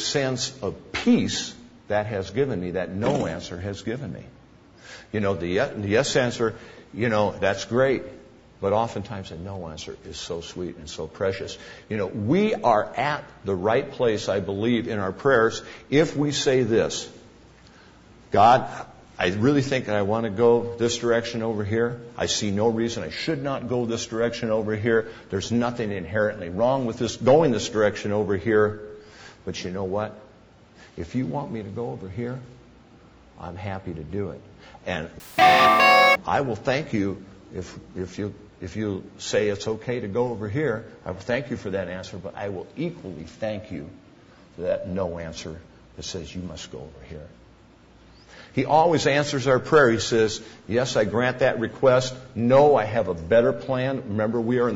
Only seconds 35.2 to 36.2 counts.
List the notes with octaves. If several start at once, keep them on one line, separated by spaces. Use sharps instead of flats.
A3 C4 E4 F#4 G4 F#5
C4 E5 D6
F#3
F3 C#5
F#3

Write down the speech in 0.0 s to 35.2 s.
sense of peace that has given me, that no answer has given me. You know, the, the yes answer you know, that's great. But oftentimes a no answer is so sweet and so precious. You know, we are at the right place, I believe, in our prayers if we say this God, I really think that I want to go this direction over here. I see no reason I should not go this direction over here. There's nothing inherently wrong with this going this direction over here. But you know what? If you want me to go over here, I'm happy to do it. And